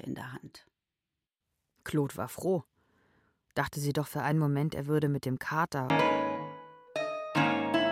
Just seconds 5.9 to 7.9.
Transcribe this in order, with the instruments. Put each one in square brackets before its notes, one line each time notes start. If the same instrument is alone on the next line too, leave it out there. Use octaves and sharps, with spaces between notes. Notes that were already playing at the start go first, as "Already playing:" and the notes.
Already playing: [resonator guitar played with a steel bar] G#2 D#3 A#3 C#4
B4
D#5
G#2 D#3 A#3 C#4
E4